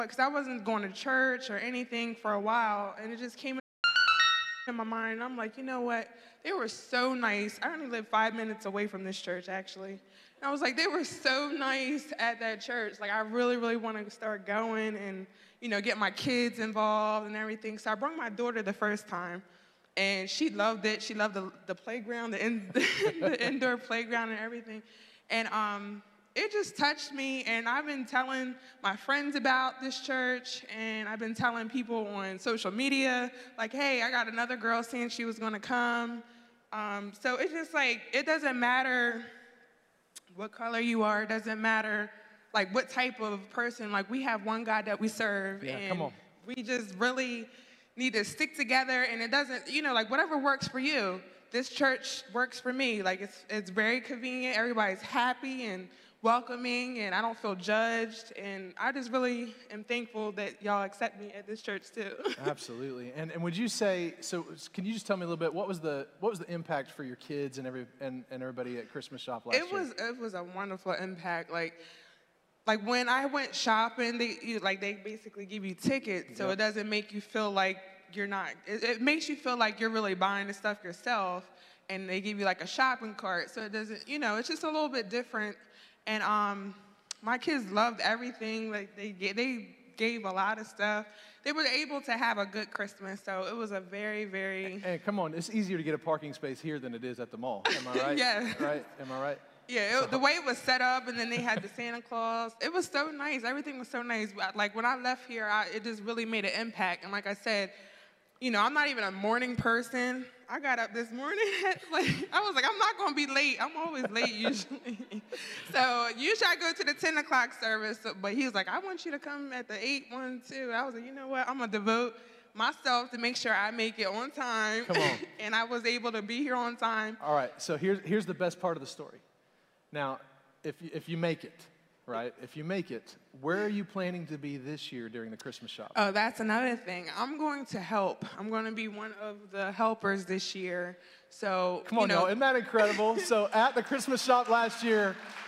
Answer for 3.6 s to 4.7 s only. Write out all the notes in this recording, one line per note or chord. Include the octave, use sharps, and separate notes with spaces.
F6
F#6
E6
A#6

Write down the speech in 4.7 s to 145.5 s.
in my mind. I'm like, you know what? They were so nice. I only live five minutes away from this church, actually. And I was like, they were so nice at that church. Like, I really, really want to start going and you know get my kids involved and everything. So I brought my daughter the first time, and she loved it. She loved the the playground, the, in, the indoor playground, and everything. And um, it just touched me and i've been telling my friends about this church and i've been telling people on social media like hey i got another girl saying she was going to come um, so it's just like it doesn't matter what color you are it doesn't matter like what type of person like we have one god that we serve yeah, and come on. we just really need to stick together and it doesn't you know like whatever works for you this church works for me like it's it's very convenient everybody's happy and welcoming and I don't feel judged. And I just really am thankful that y'all accept me at this church too. Absolutely. And, and would you say, so can you just tell me a little bit, what was the, what was the impact for your kids and, every, and, and everybody at Christmas Shop last it year? was, it was a wonderful impact. Like, like when I went shopping, they you, like they basically give you tickets, so Yep. it doesn't make you feel like you're not. It, it makes you feel like you're really buying the stuff yourself, and they give you like a shopping cart, so it doesn't. You know, it's just a little bit different. And um, my kids loved everything. Like they they gave a lot of stuff. They were able to have a good Christmas, so it was a very very Hey, come on, it's easier to get a parking space here than it is at the mall. Am I right? Yeah. Right? Am I right? Yeah, it, the way it was set up, and then they had the Santa Claus. It was so nice. Everything was so nice. But, Like when I left here, I, it just really made an impact. And like I said, you know, I'm not even a morning person. I got up this morning. Like I was like, I'm not gonna be late. I'm always late usually. so usually I go to the 10 o'clock service. But he was like, I want you to come at the 8 one too. I was like, you know what? I'm gonna devote myself to make sure I make it on time. Come on. and I was able to be here on time. All right, so here's, here's the best part of the story. Now, if you, if you make it, right, if you make it, where are you planning to be this year during the Christmas shop? Oh, that's another thing. I'm going to help. I'm going to be one of the helpers this year. So, Come on, you know, y'all, isn't that incredible? so at the Christmas shop last year,